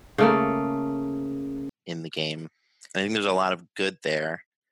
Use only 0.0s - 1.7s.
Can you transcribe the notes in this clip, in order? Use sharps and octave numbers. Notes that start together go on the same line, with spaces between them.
C#3 A3 A#3